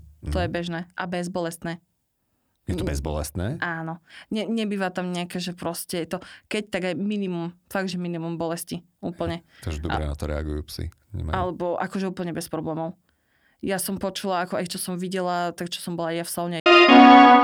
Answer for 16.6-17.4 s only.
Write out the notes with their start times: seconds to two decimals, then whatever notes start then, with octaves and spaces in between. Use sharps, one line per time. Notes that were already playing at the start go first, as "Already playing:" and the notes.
16.66 F4 D#5
16.88 B3 C#4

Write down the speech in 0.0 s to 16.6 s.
Uh-huh. To je bežné a bezbolestné. Je to bezbolestné? Áno. Ne, nebýva tam nejaké, že proste je to, keď tak aj minimum, fakt, že minimum bolesti. Úplne. Takže dobre A, na to reagujú psi. Nemajú. Alebo akože úplne bez problémov. Ja som počula, ako aj čo som videla, tak čo som bola ja v saune,